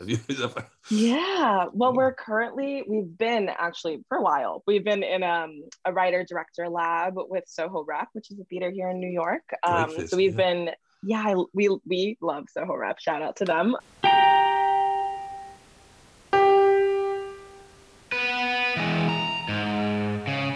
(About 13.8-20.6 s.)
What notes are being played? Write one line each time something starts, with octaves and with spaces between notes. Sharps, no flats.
G4 G5 A#5
G4
B3 B4
E3 G#3
A#5
G#2
C#3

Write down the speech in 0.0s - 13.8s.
You, yeah. Well, we're currently we've been actually for a while. We've been in um, a writer director lab with Soho Rep, which is a theater here in New York. Um, so we've yeah. been yeah, we we love Soho Rep. Shout out to them.